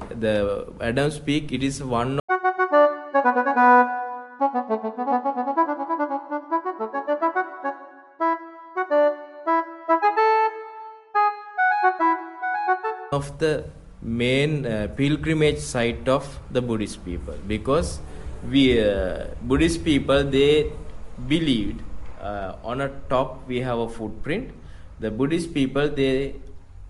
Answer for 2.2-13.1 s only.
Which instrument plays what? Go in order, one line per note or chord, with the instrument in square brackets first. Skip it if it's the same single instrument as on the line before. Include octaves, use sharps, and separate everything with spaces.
[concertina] F#4 F#5
F#4 F#5
F#4 F#5
D4 D5
C#4 C#5
B3 B4
B3 B4
C#4 C#5
B3 B4
C#4
B3
A3
A3
B3
C#4
B3
C#4
B3
C#4
E4
D4
C#4
E4
D4
C#4
D4
E4
F#4
A3 A4
C#4 C#5
D4 D5
E4 E5
F#4 F#5
C#4 C#5
E4 E5
F#4 F#5
D4 D5
E4 E5
E4 E5
G#4 G#5
A4 A5
G#4 G#5
F#5
G#5
F#4 F#5
E4 E5
F#5
G#5
F#4 F#5
A4 A5